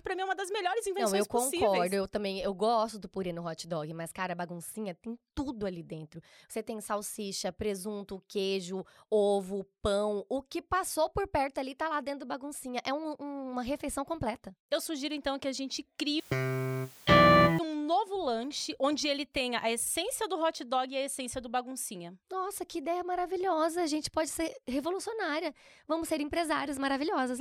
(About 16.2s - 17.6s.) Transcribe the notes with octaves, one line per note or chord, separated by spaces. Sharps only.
C3
B1 F2 C3 E3 D5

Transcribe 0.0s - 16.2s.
pra mim, é uma das melhores invenções Não, eu possíveis. concordo. Eu também, eu gosto do purê no hot dog, mas, cara, a baguncinha tem tudo ali dentro. Você tem salsicha, presunto, queijo, ovo, pão. O que passou por perto ali tá lá dentro do baguncinha. É um, um, uma refeição completa. Eu sugiro, então, que a gente crie